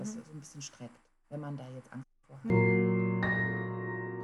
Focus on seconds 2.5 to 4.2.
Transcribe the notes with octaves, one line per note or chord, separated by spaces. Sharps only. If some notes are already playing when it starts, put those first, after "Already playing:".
Already playing: A#2 F#3 A#3 C7
A#6